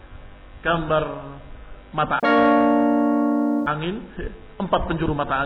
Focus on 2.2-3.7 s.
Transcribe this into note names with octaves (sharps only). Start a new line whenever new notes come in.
A#3 D4 C#5 C#6 F6 A#6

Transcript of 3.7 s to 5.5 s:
angin, empat penjuru mata